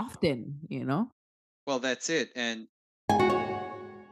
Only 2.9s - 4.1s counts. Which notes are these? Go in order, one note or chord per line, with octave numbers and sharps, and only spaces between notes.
G#5
F#4
C#5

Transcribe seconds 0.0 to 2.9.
often, you know? Well, that's it. And